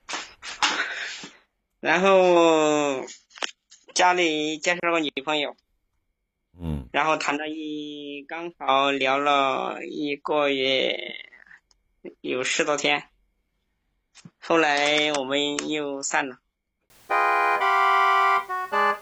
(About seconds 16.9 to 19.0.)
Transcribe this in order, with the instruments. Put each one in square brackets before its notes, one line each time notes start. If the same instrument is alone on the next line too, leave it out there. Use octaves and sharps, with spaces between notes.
[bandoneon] F4 G#4 B4 D#5 G5
G4 F5 F#5 B5 C6 D6
F#4
G#3 G#4 D5 A5 F#6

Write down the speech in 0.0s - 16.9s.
然后家里介绍个女朋友，嗯。然后谈了一刚好聊了一个月，有十多天，后来我们又散了。